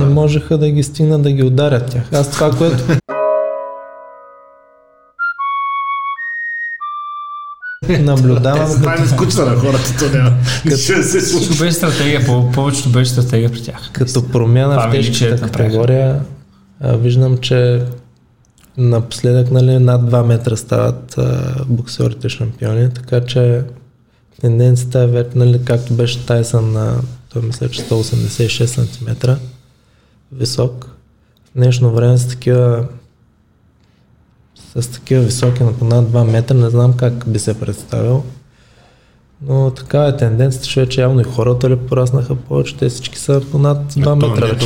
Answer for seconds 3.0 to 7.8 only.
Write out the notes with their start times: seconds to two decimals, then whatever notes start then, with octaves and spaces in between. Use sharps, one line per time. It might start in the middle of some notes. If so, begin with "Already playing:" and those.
3.09 B4 C#5 D#5 E5
5.19 F6
5.39 C#6
6.17 A#6
6.81 D6
7.62 F#6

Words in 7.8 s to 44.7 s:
наблюдавам, Това е скучно на хората, то няма. Всичко беше стратегия, по- повечето беше стратегия при тях. като промяна в тежката категория, виждам, че напоследък нали, над 2 метра стават а, боксерите шампиони, така че тенденцията е вече, нали, както беше Тайсън на, той мисля, че 186 см висок. В днешно време с такива с такива високи на по над 2 метра, не знам как би се представил. Но така е тенденцията, че вече явно и хората ли пораснаха повече, те всички са по над 2 То, метра. не, вече.